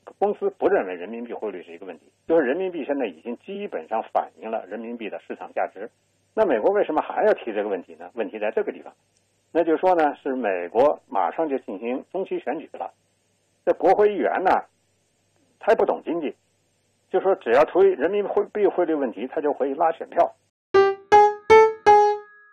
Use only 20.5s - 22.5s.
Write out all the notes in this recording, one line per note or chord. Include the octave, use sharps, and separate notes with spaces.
G4
G#4
A4
G#4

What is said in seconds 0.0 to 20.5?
公司不认为人民币汇率是一个问题，就是人民币现在已经基本上反映了人民币的市场价值。那美国为什么还要提这个问题呢？问题在这个地方，那就说呢，是美国马上就进行中期选举了，这国会议员呢，他也不懂经济。就说只要推人民币汇率问题，他就可以拉选票。